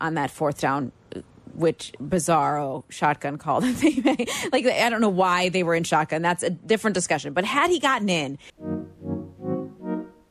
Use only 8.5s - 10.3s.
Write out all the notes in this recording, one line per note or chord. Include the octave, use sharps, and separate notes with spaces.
F#2 D#3 F#3 A#3 D#4
F#2 D#3 F#3 A#3 C#4
G#2 D#3 F#3 C4 F#4
F#3 A#3 D#4 A#4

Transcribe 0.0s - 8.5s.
on that fourth down, which bizarro shotgun call that they made. Like I don't know why they were in shotgun. That's a different discussion. But had he gotten in